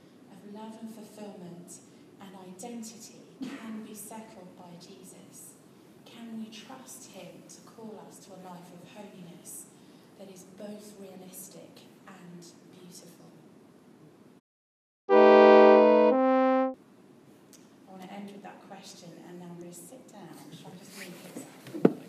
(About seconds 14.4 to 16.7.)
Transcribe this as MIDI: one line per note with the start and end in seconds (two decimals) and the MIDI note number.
15.11 16.09 57
15.11 16.09 63
15.11 15.82 67
15.11 16.09 71
16.11 16.69 60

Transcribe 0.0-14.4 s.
of love and fulfillment, and identity can be settled by Jesus, can we trust Him to call us to a life of holiness that is both realistic and beautiful?